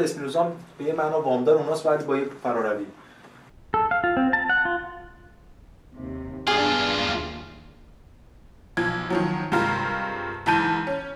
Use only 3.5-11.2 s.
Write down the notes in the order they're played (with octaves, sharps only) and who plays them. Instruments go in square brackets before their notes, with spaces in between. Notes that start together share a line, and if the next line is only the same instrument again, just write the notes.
[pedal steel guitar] A4
F5
F4
C4
A5
F#5
F4
[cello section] D#2 C3
[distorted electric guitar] G2 F4 [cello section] B3 D4 [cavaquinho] G#4 D#6
[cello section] D#2
[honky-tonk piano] B1 F3 G#6
D#3 F3 F#3
G2 C3 G#3 F4 A#4
F#1 G#2 E3 A5 G6 D#7
C#4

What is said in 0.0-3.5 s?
اسپینوزا به یه معنا وامدار اوناست ولی با یه فراروی